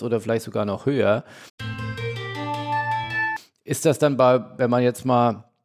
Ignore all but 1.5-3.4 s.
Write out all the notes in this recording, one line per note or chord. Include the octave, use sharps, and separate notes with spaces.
A2 C4
A2 C5
A#2 A#4
G4
D4
D4
A5
E4
A5